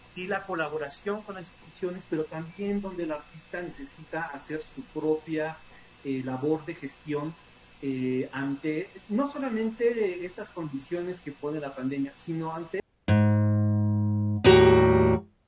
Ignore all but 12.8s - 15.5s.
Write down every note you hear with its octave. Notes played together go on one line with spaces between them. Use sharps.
G#2
D#2 A2 G3 F#4 A#5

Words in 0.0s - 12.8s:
y la colaboración con las instituciones, pero también donde el artista necesita hacer su propia eh, labor de gestión ante no solamente estas condiciones que pone la pandemia, sino ante